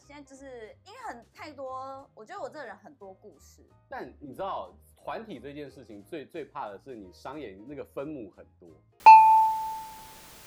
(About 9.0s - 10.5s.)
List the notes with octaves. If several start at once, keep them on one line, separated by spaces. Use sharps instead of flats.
A5